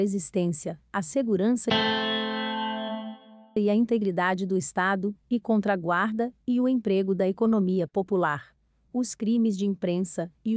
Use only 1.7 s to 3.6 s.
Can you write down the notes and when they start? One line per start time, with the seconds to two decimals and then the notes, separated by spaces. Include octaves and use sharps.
1.71 A3 C4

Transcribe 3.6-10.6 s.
e a integridade do Estado, e contra a guarda e o emprego da economia popular os crimes de imprensa, e